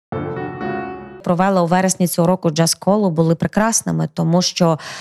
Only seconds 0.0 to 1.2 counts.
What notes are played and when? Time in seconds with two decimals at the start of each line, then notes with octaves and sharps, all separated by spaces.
0.12 F2 A4
0.16 D3
0.36 F#4
0.61 C#2 C#3 F#4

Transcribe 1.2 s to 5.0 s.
провела у вересні цього року джаз колу, були прекрасними, тому що